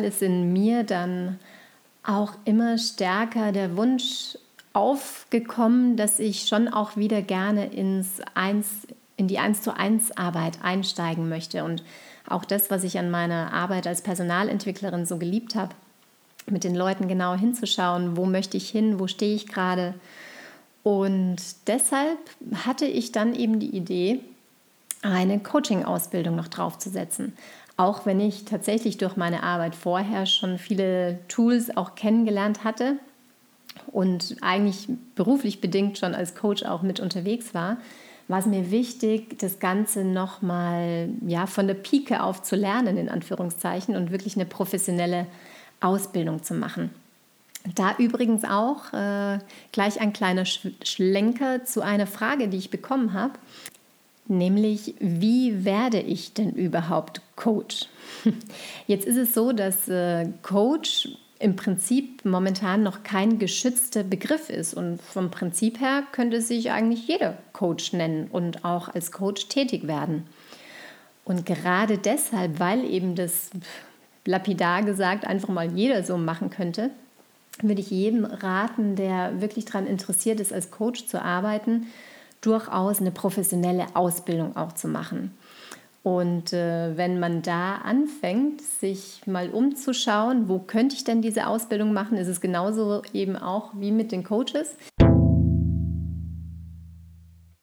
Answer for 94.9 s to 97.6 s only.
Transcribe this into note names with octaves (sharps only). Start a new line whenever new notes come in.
E2 A2 C3 E3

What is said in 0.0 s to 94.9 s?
ist in mir dann auch immer stärker der Wunsch aufgekommen, dass ich schon auch wieder gerne ins Eins, in die 1 zu 1 Arbeit einsteigen möchte. Und auch das, was ich an meiner Arbeit als Personalentwicklerin so geliebt habe, mit den Leuten genau hinzuschauen, wo möchte ich hin, wo stehe ich gerade. Und deshalb hatte ich dann eben die Idee, eine Coaching-Ausbildung noch draufzusetzen. Auch wenn ich tatsächlich durch meine Arbeit vorher schon viele Tools auch kennengelernt hatte und eigentlich beruflich bedingt schon als Coach auch mit unterwegs war, war es mir wichtig, das Ganze nochmal ja, von der Pike auf zu lernen, in Anführungszeichen, und wirklich eine professionelle Ausbildung zu machen. Da übrigens auch äh, gleich ein kleiner Schlenker zu einer Frage, die ich bekommen habe, nämlich wie werde ich denn überhaupt Coach? Jetzt ist es so, dass äh, Coach im Prinzip momentan noch kein geschützter Begriff ist. Und vom Prinzip her könnte sich eigentlich jeder Coach nennen und auch als Coach tätig werden. Und gerade deshalb, weil eben das lapidar gesagt einfach mal jeder so machen könnte, würde ich jedem raten, der wirklich daran interessiert ist, als Coach zu arbeiten, durchaus eine professionelle Ausbildung auch zu machen. Und äh, wenn man da anfängt, sich mal umzuschauen, wo könnte ich denn diese Ausbildung machen, ist es genauso eben auch wie mit den Coaches.